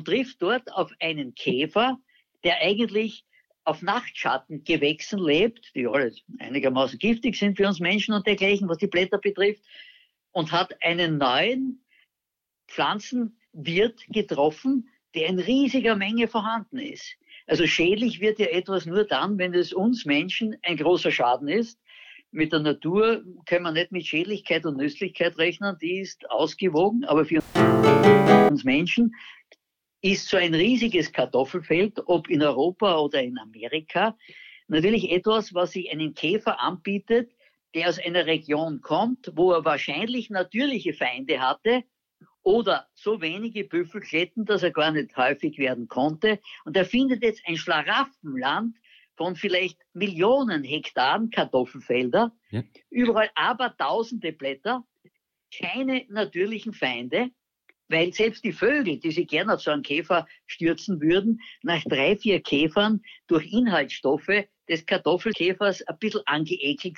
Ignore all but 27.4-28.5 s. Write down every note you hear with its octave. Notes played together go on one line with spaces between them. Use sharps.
A2 C3 F3
C#3 D4 A4
C#3 G3
E3 G#3 B3 G4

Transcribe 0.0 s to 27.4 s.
trifft dort auf einen Käfer, der eigentlich auf Nachtschattengewächsen lebt, die alle einigermaßen giftig sind für uns Menschen und dergleichen, was die Blätter betrifft, und hat einen neuen Pflanzenwirt getroffen, der in riesiger Menge vorhanden ist. Also schädlich wird ja etwas nur dann, wenn es uns Menschen ein großer Schaden ist. Mit der Natur können wir nicht mit Schädlichkeit und Nützlichkeit rechnen, die ist ausgewogen, aber für